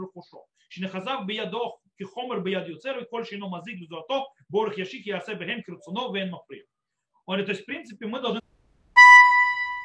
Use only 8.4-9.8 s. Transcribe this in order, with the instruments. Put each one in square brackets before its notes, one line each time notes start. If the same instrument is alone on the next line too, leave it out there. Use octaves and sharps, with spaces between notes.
[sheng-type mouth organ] B5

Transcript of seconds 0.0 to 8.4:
רכושו, שנחזיו בידו כחומר ביד יוצר וכל שאינו מזיק לזולתו באורך ישיק יעשה בהם כרצונו ואין מפריע. Он то есть, в принципе, мы должны